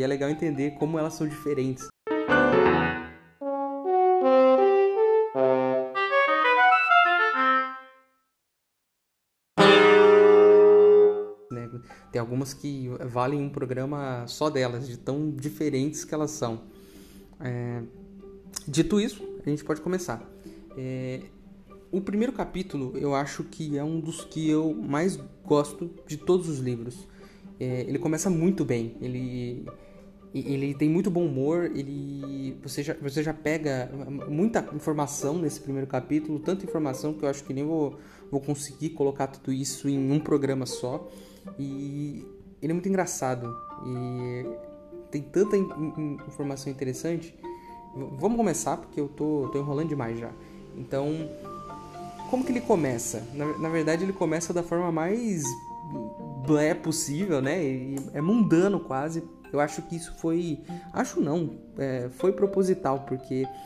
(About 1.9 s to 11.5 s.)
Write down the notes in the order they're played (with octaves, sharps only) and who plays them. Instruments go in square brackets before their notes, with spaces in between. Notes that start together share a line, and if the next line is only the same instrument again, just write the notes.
[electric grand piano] D#4 A4
D2 B3 D4 C5 D6 F#6
C#3 F#3 A4
E2
[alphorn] C#4
F#4
C4
G4
A4
C3
[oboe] G4
C#5
D#4
B4
F#5
E6
F5
F4
A4
C4
[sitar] G#2 G3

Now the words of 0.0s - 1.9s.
é legal entender como elas são diferentes,